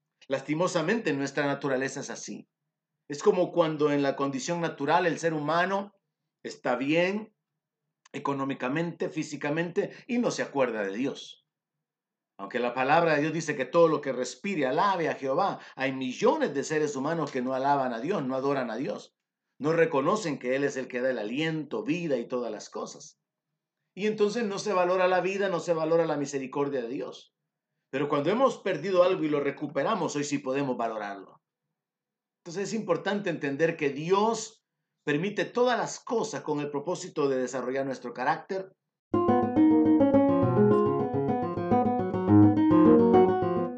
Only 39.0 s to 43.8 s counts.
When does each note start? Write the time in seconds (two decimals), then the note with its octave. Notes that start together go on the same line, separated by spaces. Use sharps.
39.14 F4
39.28 B3
39.42 B3
39.56 D#4
39.70 A#3
39.85 D#4
40.00 C#4
40.14 C#4
40.29 F3
40.42 B2
40.56 G#3
40.71 F4
40.86 C#3
40.99 B3
41.13 C#3
41.28 B3
41.42 F3
41.57 F3
41.71 B3
41.85 B3
41.99 F#3
42.14 F#3
42.28 G#2
42.42 B3
42.57 D#4
42.71 F3
42.85 A#3
42.99 F#3
43.14 F#4
43.28 F#4
43.42 F3
43.56 B3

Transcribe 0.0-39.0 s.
Lastimosamente nuestra naturaleza es así. Es como cuando en la condición natural el ser humano está bien económicamente, físicamente y no se acuerda de Dios. Aunque la palabra de Dios dice que todo lo que respire alabe a Jehová, hay millones de seres humanos que no alaban a Dios, no adoran a Dios, no reconocen que Él es el que da el aliento, vida y todas las cosas. Y entonces no se valora la vida, no se valora la misericordia de Dios. Pero cuando hemos perdido algo y lo recuperamos, hoy sí podemos valorarlo. Entonces es importante entender que Dios permite todas las cosas con el propósito de desarrollar nuestro carácter,